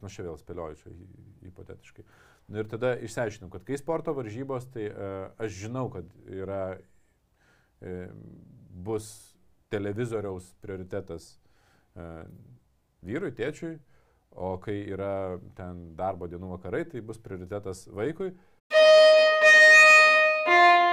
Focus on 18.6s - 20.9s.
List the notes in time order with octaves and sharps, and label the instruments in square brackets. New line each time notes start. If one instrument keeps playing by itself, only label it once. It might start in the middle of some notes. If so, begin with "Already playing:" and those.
[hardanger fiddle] D#5
D#5
F4